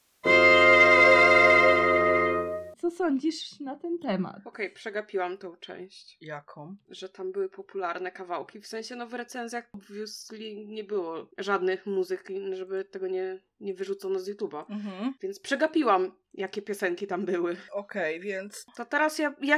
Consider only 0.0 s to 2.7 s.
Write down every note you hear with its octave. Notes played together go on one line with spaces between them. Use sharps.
F2 F#4 C5 D#5 F5